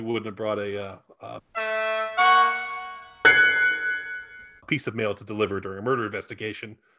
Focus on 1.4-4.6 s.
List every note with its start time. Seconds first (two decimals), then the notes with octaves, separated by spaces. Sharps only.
1.55 A3 E5
2.17 A#3 F#5 C#6
3.25 F#6 G#6 C7 C#7